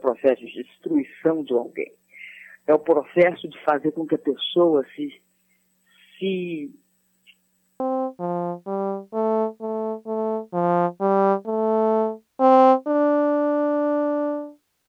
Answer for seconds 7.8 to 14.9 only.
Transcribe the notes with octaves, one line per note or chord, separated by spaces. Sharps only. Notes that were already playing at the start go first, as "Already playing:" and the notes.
Already playing: C4
F3
G3
A3
A3
A3
F3
G3
A3
C4
D4